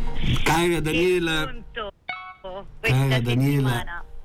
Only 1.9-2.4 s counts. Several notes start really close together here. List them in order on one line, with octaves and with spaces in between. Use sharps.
F#5 E6 C#6